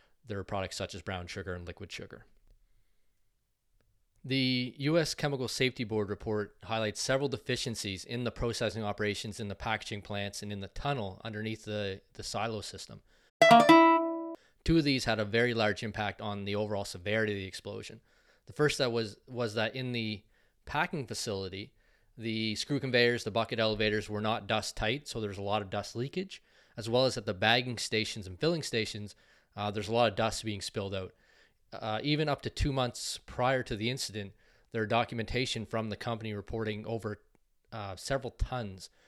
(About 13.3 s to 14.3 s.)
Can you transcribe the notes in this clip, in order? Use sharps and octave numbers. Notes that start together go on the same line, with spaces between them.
E5
A#3
D5
E4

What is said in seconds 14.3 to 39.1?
Two of these had a very large impact on the overall severity of the explosion. The first that was was that in the packing facility, the screw conveyors, the bucket elevators were not dust tight, so there's a lot of dust leakage, as well as at the bagging stations and filling stations, uh, there's a lot of dust being spilled out. Uh, even up to two months prior to the incident, there are documentation from the company reporting over uh, several tons